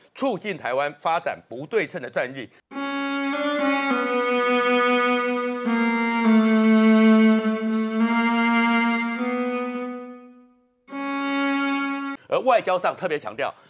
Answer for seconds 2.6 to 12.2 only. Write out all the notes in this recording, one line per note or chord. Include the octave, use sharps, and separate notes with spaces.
C#4
D4
C#4
B3
A#3
A3
A3
A3
A#3
B3
C#4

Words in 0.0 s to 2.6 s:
促进台湾发展不对称的战力。